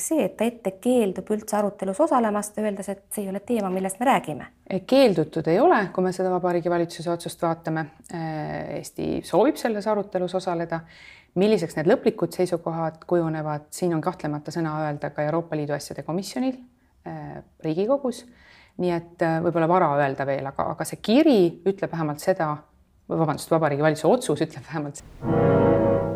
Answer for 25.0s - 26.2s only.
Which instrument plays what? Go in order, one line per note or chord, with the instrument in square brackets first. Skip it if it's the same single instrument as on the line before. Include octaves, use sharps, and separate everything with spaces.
[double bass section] G#1 C3 E3 G3 A#3 C#4